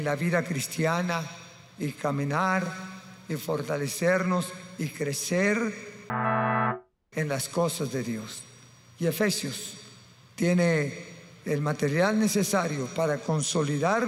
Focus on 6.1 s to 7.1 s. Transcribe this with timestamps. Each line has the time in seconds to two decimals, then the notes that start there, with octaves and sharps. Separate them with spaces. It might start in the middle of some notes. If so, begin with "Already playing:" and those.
Already playing: B2 A3
6.24 E5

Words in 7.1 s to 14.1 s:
en las cosas de Dios. Y Efesios tiene el material necesario para consolidar